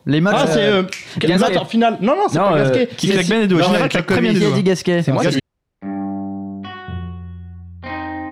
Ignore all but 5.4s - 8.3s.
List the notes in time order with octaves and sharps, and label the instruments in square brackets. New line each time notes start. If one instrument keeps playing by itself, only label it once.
[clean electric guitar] G2
F#4
[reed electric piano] F2
[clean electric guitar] C4 D#4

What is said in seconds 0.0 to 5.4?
Les matchs. Ah, c'est euh, le Gasquet. match en finale. Non, non, c'est Non, pas euh, Gasquet. Qui claque bien les doigts. Général claque très bien les doigts. dit Gasquet C'est moi Gasquet.